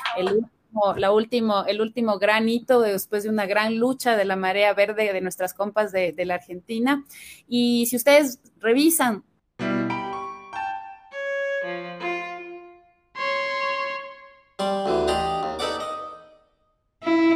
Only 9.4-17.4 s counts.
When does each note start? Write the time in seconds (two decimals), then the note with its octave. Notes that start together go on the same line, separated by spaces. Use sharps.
9.59 B2 G3 E4
9.90 G4 G5 B5 D7
10.13 C#6
10.53 G5 A5
11.12 C#5
11.64 F3
12.00 F4
13.17 C#5 C6
14.59 G3 D5 C6
14.86 D2 D3 E3
15.08 D4 G4 D5 D#5 A#5 C6
15.43 D#2
15.59 D#4 A4 B4 D5 F#5 D6
15.80 D#5
17.03 E4